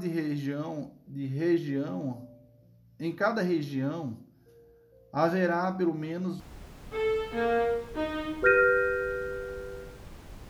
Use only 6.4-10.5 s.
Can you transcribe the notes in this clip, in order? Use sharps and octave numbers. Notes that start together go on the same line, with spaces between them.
A4
A#3
D#4
G4 B4 F6 G6 A#6 D#7